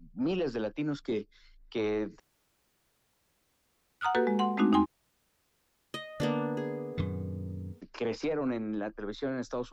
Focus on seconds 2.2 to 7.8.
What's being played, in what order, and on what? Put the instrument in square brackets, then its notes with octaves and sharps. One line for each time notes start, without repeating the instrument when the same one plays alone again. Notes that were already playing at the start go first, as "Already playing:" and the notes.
[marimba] F#5 A#5 D#6 F6 F#6
A#3 F#4 G4 A4 B4
G#3
F#5 C6
G#3 A3 C4 D4 D#4 F#4
E2 D#4 G5 G#5 C6
[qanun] D#5
[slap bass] D3 [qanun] A#3 B3 D4
[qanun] G#4
[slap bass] F#2 A#2 D#3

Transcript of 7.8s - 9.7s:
crecieron en la televisión en Estados